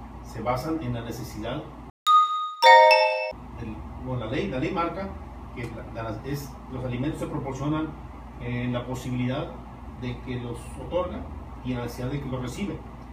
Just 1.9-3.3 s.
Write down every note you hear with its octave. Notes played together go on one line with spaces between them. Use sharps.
D#6
C5 D#5 F#5 A#5
A5